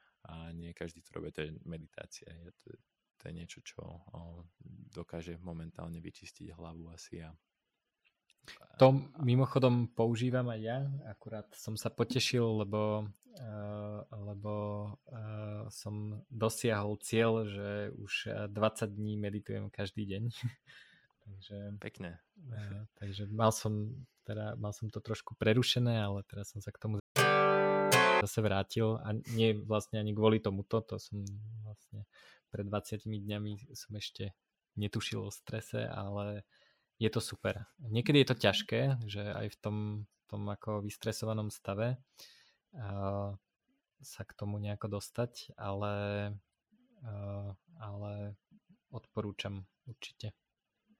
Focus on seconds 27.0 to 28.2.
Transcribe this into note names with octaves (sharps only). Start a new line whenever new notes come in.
D3 G3 B3
F#3 A3 C4 D#4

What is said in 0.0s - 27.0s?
a nie každý to robí, to je meditácia. Je to, to je niečo, čo o, dokáže momentálne vyčistiť hlavu asi a to mimochodom používam aj ja, akurát som sa potešil, lebo, uh, lebo uh, som dosiahol cieľ, že už 20 dní meditujem každý deň. takže, Pekne. Takže mal som, teda, mal som to trošku prerušené, ale teraz som sa k tomu